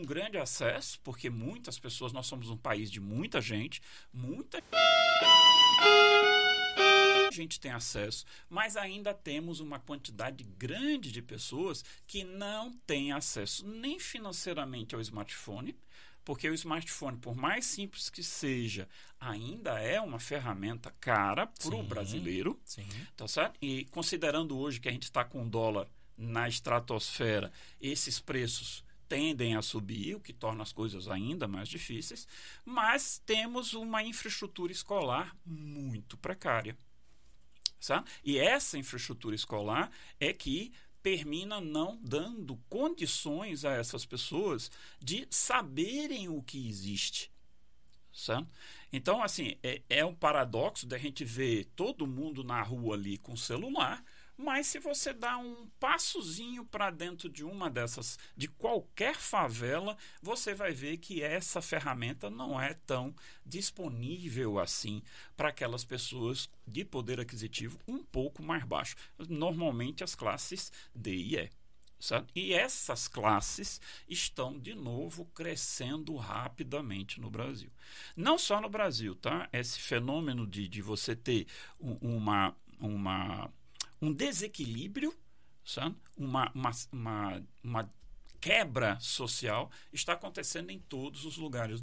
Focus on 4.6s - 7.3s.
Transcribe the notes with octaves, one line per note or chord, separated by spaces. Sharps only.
E5 F5
B5
G#4 F5
F#5
G4 D#5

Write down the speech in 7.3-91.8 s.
gente tem acesso, mas ainda temos uma quantidade grande de pessoas que não têm acesso nem financeiramente ao smartphone, porque o smartphone, por mais simples que seja, ainda é uma ferramenta cara para o brasileiro. Sim. Tá certo? E considerando hoje que a gente está com o dólar na estratosfera, esses preços tendem a subir, o que torna as coisas ainda mais difíceis, mas temos uma infraestrutura escolar muito precária. Sabe? E essa infraestrutura escolar é que termina não dando condições a essas pessoas de saberem o que existe. Então, assim, é, é um paradoxo da gente ver todo mundo na rua ali com celular, mas se você dá um passozinho para dentro de uma dessas, de qualquer favela, você vai ver que essa ferramenta não é tão disponível assim para aquelas pessoas de poder aquisitivo um pouco mais baixo. Normalmente as classes D e E. Certo? E essas classes estão de novo crescendo rapidamente no Brasil. Não só no Brasil, tá? Esse fenômeno de, de você ter um, uma, uma, um desequilíbrio, sabe? Uma, uma, uma, uma quebra social está acontecendo em todos os lugares